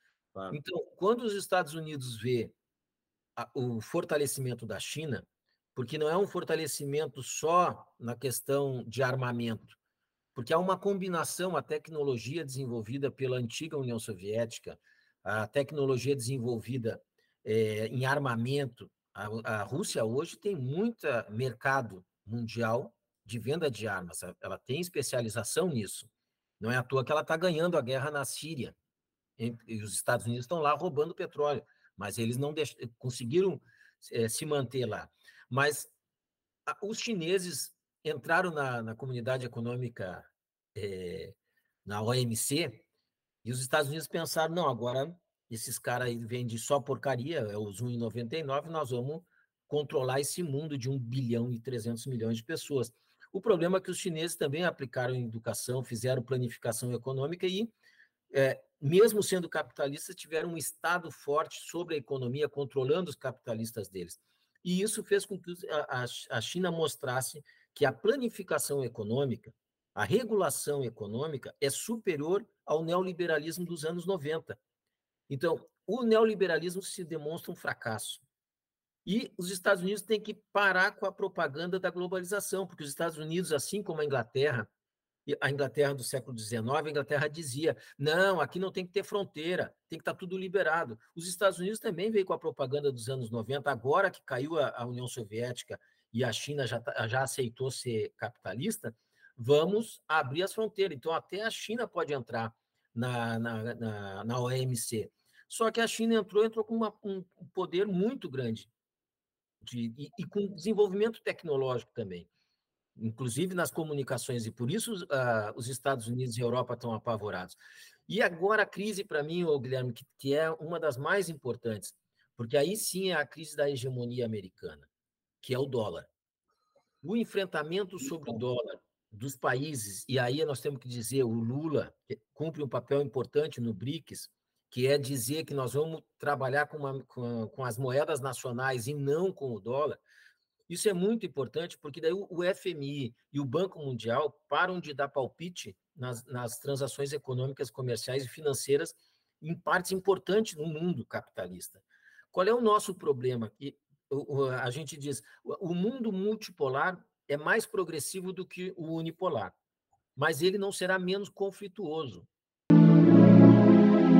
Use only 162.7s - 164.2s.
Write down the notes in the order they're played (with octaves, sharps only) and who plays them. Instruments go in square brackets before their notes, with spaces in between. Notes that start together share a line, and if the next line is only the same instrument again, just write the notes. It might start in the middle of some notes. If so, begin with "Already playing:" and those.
Already playing: [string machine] E3 A3 D4
A#2 F3 G#3 C#4 E4
F3 G#3 C4 E4